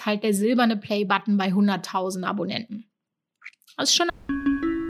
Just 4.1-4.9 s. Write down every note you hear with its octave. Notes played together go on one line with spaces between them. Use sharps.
C#4
C#4
E4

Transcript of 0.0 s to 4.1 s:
halt der silberne Play-Button bei 100.000 Abonnenten. Das ist schon